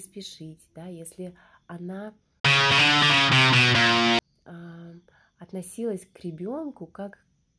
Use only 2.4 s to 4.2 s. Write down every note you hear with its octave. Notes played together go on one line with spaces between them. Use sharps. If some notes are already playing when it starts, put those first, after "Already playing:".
C#3
C#3
D3
D3
C#3
C3
B2
A#2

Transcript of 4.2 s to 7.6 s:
э, относилась к ребенку как